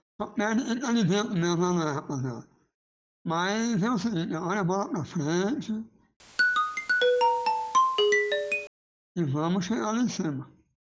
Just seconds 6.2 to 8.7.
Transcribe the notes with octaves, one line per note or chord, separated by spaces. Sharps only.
F#6
D#6
C7
F#6
B4
A#5
A5
C6
G#4
B6
D5
D#7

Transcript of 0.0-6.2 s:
Só perde quem tá ali dentro mesmo, né, rapaziada? Mas é o seguinte, olha a bola pra frente